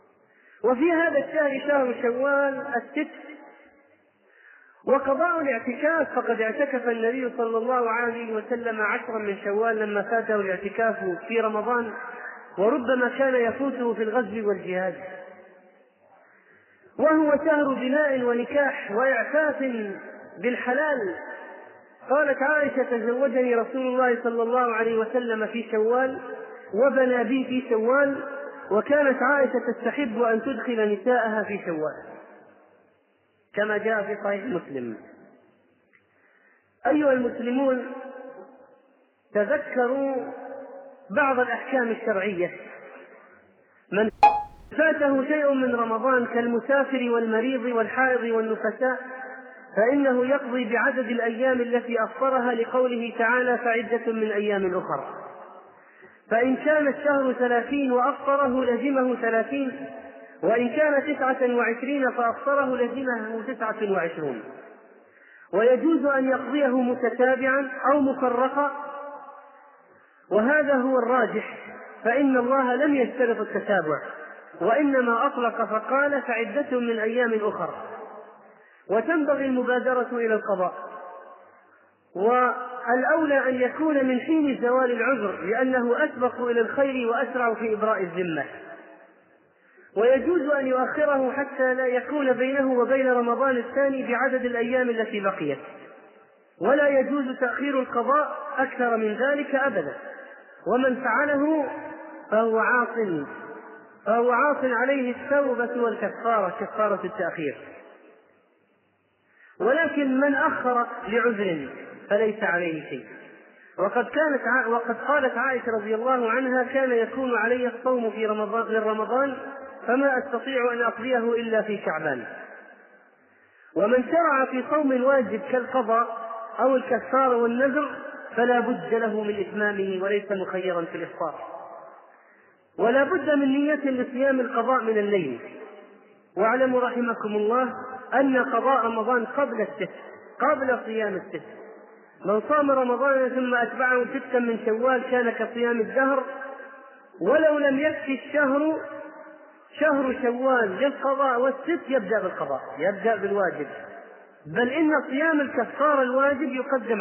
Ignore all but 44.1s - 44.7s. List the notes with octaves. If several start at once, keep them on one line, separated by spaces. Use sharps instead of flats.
G#5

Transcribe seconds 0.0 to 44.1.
وفي هذا الشهر شهر شوال الست وقضاء الاعتكاف فقد اعتكف النبي صلى الله عليه وسلم عشرا من شوال لما فاته الاعتكاف في رمضان وربما كان يفوته في الغزو والجهاد. وهو شهر بناء ونكاح وإعفاف بالحلال. قالت عائشة تزوجني رسول الله صلى الله عليه وسلم في شوال وبنى بي في شوال وكانت عائشة تستحب أن تدخل نساءها في شوال كما جاء في صحيح مسلم. أيها المسلمون تذكروا بعض الأحكام الشرعية. من